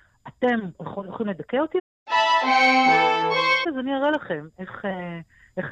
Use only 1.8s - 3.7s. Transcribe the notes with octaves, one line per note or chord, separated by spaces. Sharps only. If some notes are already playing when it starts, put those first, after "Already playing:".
E5 A5 B5
C4 C5 G5 C#7
E3 A4
C5 C#6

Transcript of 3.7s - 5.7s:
אז אני אראה לכם איך, אה, איך,